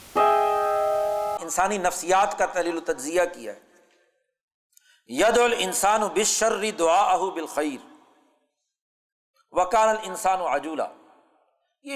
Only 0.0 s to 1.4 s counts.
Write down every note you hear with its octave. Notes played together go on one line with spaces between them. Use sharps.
G#4 D#5 E5 G5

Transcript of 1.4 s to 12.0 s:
انسانی نفسیات کا تحلیل و تجزیہ کیا ہے۔ ید الانسان و بشرری دعا بالخیر۔ وکان الانسان و عجولہ یہ